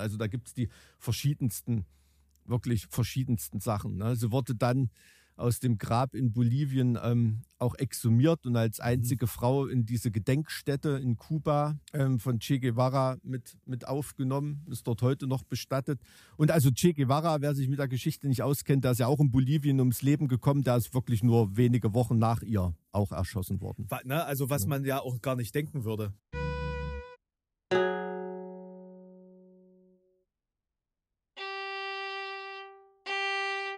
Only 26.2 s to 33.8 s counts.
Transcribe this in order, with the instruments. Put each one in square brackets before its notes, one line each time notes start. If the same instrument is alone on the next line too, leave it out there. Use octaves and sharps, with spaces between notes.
[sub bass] C#2 [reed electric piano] D3 F3 [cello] B4
[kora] F#3 G#4
[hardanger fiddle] G4
G4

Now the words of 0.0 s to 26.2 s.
Also da gibt's die verschiedensten, wirklich verschiedensten Sachen. Ne? Sie wurde dann aus dem Grab in Bolivien ähm, auch exhumiert und als einzige Frau in diese Gedenkstätte in Kuba ähm, von Che Guevara mit, mit aufgenommen, ist dort heute noch bestattet. Und also Che Guevara, wer sich mit der Geschichte nicht auskennt, der ist ja auch in Bolivien ums Leben gekommen, der ist wirklich nur wenige Wochen nach ihr auch erschossen worden. Ne, also was man ja auch gar nicht denken würde.